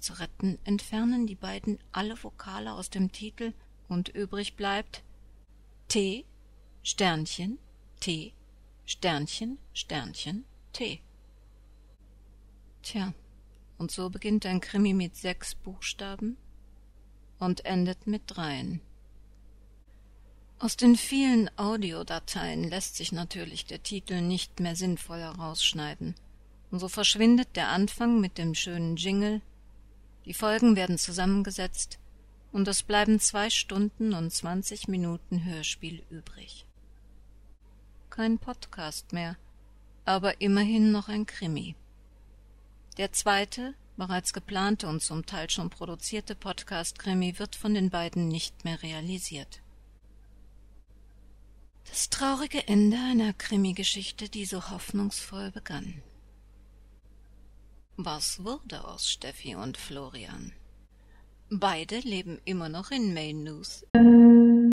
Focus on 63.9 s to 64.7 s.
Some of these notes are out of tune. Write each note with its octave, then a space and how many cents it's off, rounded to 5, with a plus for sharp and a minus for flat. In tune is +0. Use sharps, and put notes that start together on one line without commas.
A#3 +15